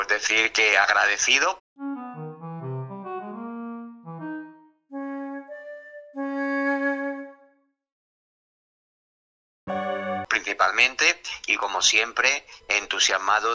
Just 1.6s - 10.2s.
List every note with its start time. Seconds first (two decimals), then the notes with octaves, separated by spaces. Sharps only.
1.79 C#4
1.96 B3
2.15 D#3
2.39 E3
2.62 C3
2.90 G3
3.05 F#4
3.20 G#3
3.33 A#3
4.06 E3
4.20 D#4
4.90 C#4
5.48 D5
6.14 C#4
9.67 G2 C#5 D5 F#5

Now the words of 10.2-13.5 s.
principalmente y como siempre entusiasmado